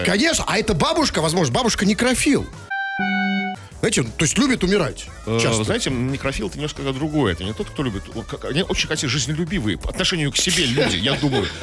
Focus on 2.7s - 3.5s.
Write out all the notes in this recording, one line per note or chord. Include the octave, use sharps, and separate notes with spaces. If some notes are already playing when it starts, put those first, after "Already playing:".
Already playing: G5
G3 F#5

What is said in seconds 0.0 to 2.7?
Конечно, а это бабушка, возможно, бабушка некрофил.